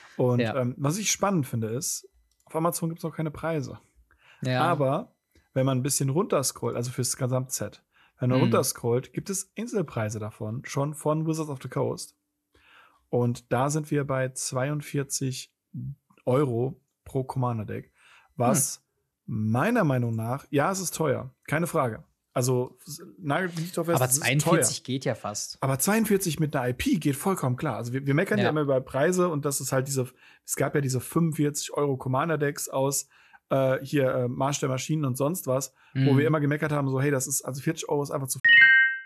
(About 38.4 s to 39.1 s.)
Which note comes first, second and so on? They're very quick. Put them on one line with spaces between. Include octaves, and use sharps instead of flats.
A#6 F#7 E7 C7 G6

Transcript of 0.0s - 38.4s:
Und ja. ähm, was ich spannend finde, ist, auf Amazon gibt es noch keine Preise. Ja. Aber wenn man ein bisschen runterscrollt, also fürs Gesamtset, wenn man mhm. runterscrollt, gibt es Einzelpreise davon, schon von Wizards of the Coast. Und da sind wir bei 42 Euro pro Commander Deck, was hm. meiner Meinung nach, ja, es ist teuer, keine Frage. Also nagelt mich doch fest. Aber 42 geht ja fast. Aber 42 mit einer IP geht vollkommen klar. Also wir, wir meckern ja. ja immer über Preise und das ist halt diese, es gab ja diese 45 Euro Commander Decks aus äh, hier äh, Marsch der Maschinen und sonst was, mhm. wo wir immer gemeckert haben, so hey, das ist also 40 Euro ist einfach zu